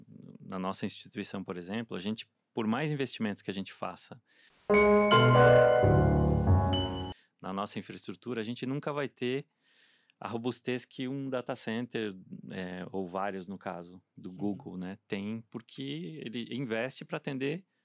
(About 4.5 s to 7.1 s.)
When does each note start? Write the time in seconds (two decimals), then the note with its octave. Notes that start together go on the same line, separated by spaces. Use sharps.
4.70 G#3 C#7
5.11 B2 A4 C6 F6 F#7
5.34 B4 D5 D#5 F#5 C6 F#6
5.83 D1
6.47 F#2
6.73 F#7